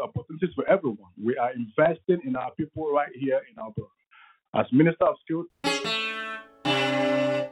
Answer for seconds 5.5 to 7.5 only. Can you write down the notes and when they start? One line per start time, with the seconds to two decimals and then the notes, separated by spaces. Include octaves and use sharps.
5.64 C#4 G#4
5.84 A3
6.65 C3 D4